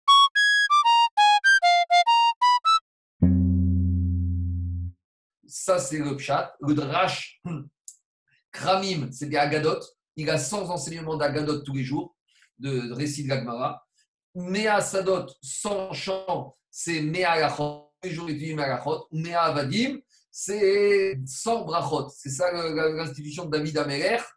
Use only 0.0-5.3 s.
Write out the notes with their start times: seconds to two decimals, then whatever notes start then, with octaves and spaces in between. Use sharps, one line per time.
0.08 C#6
0.35 G#6
0.70 D6
0.84 A#5
1.17 G#5
1.44 G6
1.62 F5
1.90 F5
2.07 A#5
2.42 B5
2.65 E6
3.22 F2 F#3 C4